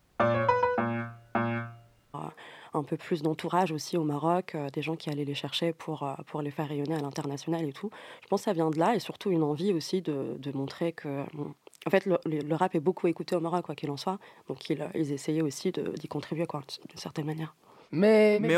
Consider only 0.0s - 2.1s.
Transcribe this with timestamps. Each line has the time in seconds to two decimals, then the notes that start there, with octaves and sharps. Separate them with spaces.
0.20 A#2 D5
0.34 C#5
0.48 B4
0.63 B4
0.78 A#2
1.35 A#2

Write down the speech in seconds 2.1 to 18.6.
euh, un peu plus d'entourage aussi au Maroc, euh, des gens qui allaient les chercher pour, euh, pour les faire rayonner à l'international et tout. Je pense que ça vient de là et surtout une envie aussi de, de montrer que. en fait, le, rap est beaucoup écouté au Maroc, quoi qu'il en soit. Donc, ils, ils essayaient aussi d'y contribuer, quoi, d'une certaine manière. Mais,